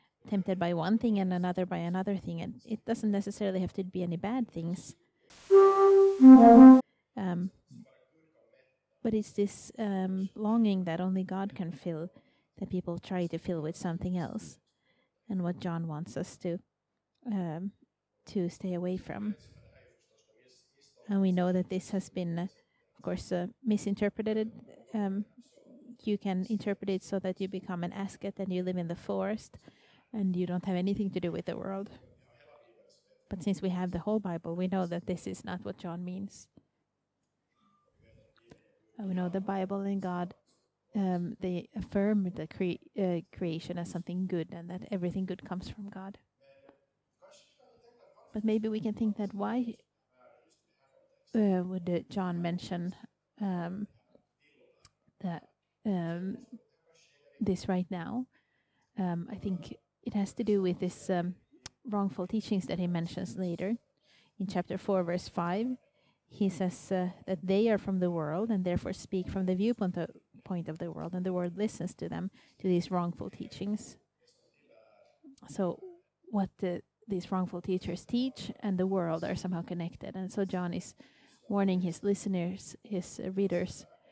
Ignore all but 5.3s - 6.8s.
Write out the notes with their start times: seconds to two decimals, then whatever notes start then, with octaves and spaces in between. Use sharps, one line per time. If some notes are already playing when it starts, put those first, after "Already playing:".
5.51 G4
6.20 C4
6.37 A#3
6.55 C4